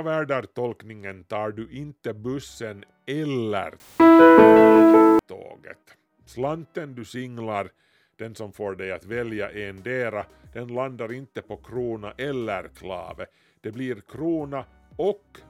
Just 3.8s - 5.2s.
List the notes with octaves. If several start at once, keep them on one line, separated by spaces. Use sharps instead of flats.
E4
B4
A3
E5
E4
A4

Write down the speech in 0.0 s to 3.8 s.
världar-tolkningen tar du inte bussen eller